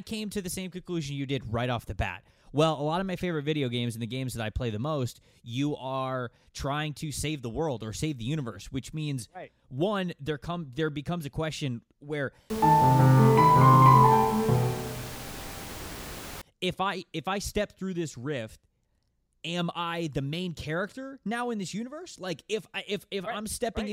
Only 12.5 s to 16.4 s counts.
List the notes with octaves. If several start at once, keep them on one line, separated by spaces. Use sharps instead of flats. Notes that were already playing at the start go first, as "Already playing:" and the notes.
Already playing: A3
D#3 A5
C3
C3
A3
D#3 B5
C3
C6
C3
C6
B5
A3
A5
A3 G5
A3
B2